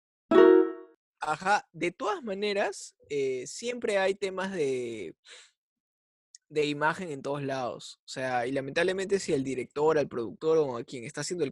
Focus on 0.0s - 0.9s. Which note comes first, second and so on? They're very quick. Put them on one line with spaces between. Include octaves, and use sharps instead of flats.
E4 F#4 A#4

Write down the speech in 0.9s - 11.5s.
Ajá, de todas maneras, eh, siempre hay temas de, de imagen en todos lados. O sea, y lamentablemente si al director, al productor o a quien está haciendo el